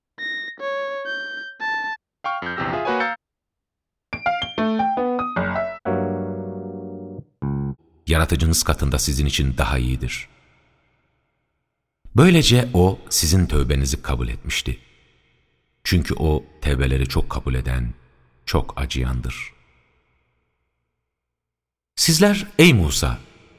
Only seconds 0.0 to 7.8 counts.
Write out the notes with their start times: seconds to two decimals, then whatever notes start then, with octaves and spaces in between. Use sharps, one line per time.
0.20 A#6
0.60 C#5
1.06 G6
1.61 A5
2.24 F5 G5 C#6 F6
2.42 F2 G6
2.56 A#1 E2 C3 G4 E6 A#6
2.73 F4 G#4 E5 D#6
2.85 A#3 F#4 B4 C#5 G#5
3.00 F5 A#5 E6 G6 A6 C#7
4.13 D7
4.26 F5
4.42 G7
4.58 A3
4.79 G5
4.97 B3
5.19 D#6
5.36 F#1
5.56 E5
5.85 G2 F#3 A#3 C#5 E5 F#5
7.42 C#2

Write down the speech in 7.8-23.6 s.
yaratıcınız katında sizin için daha iyidir. Böylece O sizin tövbenizi kabul etmişti. Çünkü O tevbeleri çok kabul eden, çok acıyandır. Sizler ey Musa!